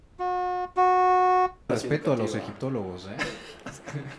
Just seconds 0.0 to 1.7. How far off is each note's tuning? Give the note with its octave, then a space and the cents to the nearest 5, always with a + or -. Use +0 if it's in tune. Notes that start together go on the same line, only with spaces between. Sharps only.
F#4 -40
F#4 -15